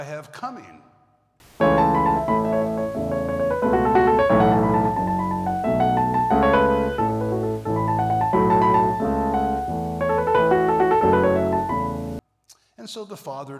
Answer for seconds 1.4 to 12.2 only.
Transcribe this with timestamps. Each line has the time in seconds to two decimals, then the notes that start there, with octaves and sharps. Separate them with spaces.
1.60 C#2 C#3 E3 A3 C#5
1.78 A5
1.95 B5
2.06 A5
2.16 E5
2.28 A1 A2 E3 A3 B5
2.45 E5
2.53 C#5
2.62 E5
2.78 C#5
2.95 E2 C#3 A3 E5
3.12 C#5
3.29 C#5
3.40 C#5
3.51 B4
3.62 C#2 B2 A3 B4
3.73 F#4
3.85 A4
3.95 F#4
4.07 A4
4.19 C#5
4.30 B1 A2 E3 A3 C#5
4.40 F#5
4.52 A5
4.63 B5
4.74 A5
4.85 A5
4.96 F#1 F#2 C#3 A5
5.07 A5
5.19 B5
5.31 A5
5.46 F#5
5.64 B1 B2 A3 E5
5.80 F#5
5.97 A5
6.14 A5
6.30 C#2 C#3 A3 F#5
6.43 C#5
6.53 B4
6.98 A1 A2 A3 A4
7.09 A4
7.21 B4
7.32 F#4
7.43 A4
7.65 A1 A2 E3 A4
7.76 B5
7.88 A5
7.99 F#5
8.10 F#5
8.21 A5
8.33 B1 A2 F#3 A3 B5
8.50 A5
8.62 B5
8.74 A5
9.00 C#2 C#3 A3
9.34 F#5
9.68 E2 E3 A3
10.01 C#5
10.09 A4
10.18 B4
10.27 A4
10.34 A1 A2 E3 B4
10.51 F#4
10.68 A4
10.80 F#4
10.91 A4
11.01 F#1 F#2 F#3 A3 A4
11.13 B4
11.23 C#5
11.36 E5
11.53 A5
11.69 E2 C#3 A3 B5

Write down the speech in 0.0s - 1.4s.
have coming.